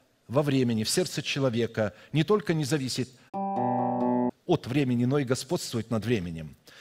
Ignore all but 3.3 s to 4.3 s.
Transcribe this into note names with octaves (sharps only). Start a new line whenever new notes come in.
G3
B2
F#3
B2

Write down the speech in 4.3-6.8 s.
от времени, но и господствует над временем.